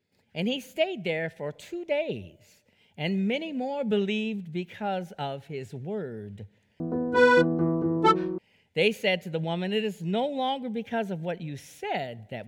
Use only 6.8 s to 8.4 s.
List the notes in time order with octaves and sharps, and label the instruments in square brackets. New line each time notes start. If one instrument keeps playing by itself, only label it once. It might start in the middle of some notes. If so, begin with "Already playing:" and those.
Already playing: [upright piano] E3 B3
B3
[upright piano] B3 [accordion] B4
[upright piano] E3
E3
E3
[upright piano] F#3 [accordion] A4